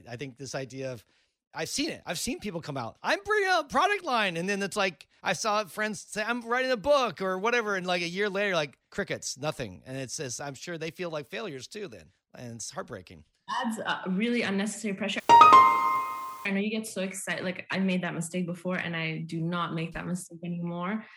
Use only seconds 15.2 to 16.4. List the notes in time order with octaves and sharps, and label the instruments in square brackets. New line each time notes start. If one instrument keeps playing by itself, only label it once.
[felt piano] A#5
D#6
C6